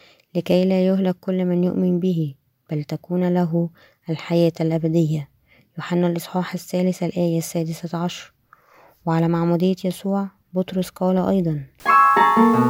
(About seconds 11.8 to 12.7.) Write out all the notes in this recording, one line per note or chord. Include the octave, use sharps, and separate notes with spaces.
G#5 C6 C#6 E6
G#4 A5 A#5 C#6
A#3 A4
B2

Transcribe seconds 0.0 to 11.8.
لكي لا يهلك كل من يؤمن به بل تكون له الحياة الأبدية. يوحنا الإصحاح الثالث الآية السادسة عشر. وعلى معمودية يسوع بطرس قال أيضا